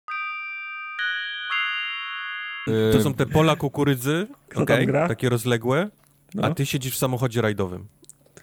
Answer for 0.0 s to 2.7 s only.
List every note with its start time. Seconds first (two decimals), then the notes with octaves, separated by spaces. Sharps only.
0.08 D#6 G6 D7
0.99 F#6 G#6 A#6 F#7 G7
1.50 C#6 D#6 E6 G#6 C7 F7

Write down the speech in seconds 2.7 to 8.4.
y, to są te pola kukurydzy, gra? takie rozległe, No. a ty siedzisz w samochodzie rajdowym.